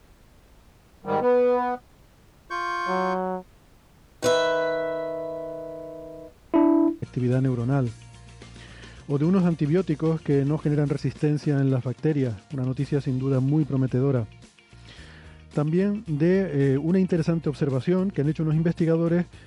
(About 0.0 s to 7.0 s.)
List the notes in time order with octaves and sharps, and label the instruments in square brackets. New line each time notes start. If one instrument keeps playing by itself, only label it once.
[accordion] G#2 D#3 G3
[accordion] B3 [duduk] B4
[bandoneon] F4 C#6 G6
[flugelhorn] F#3
[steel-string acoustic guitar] D#3 B4 E5
[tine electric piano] D4 E4